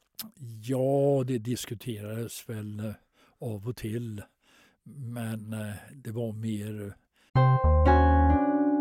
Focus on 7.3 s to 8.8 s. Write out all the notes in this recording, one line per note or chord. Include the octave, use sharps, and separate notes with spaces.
C3 C5 G5 C6
D#2
C#4 F#4 G#5
D4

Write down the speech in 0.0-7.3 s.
Ja, det diskuterades väl eh, av och till. Men eh, det var mer